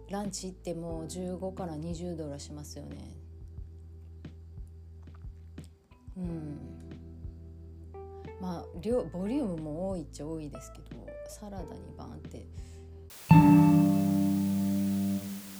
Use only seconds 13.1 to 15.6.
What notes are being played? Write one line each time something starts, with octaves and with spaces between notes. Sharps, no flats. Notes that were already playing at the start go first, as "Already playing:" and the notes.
G2 E3 C4 D4 A5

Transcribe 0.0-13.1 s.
ランチ行っても15から20ドルしますよね。うん。まあ量ボリュームも多いっちゃ多いですけどサラダにバンって